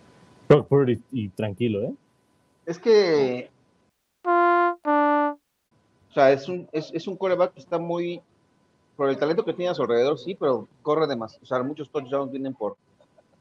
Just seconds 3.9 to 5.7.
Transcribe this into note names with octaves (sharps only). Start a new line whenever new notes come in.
F4
D4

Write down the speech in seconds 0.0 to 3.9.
Brock Purdy, y tranquilo, ¿eh? Es que,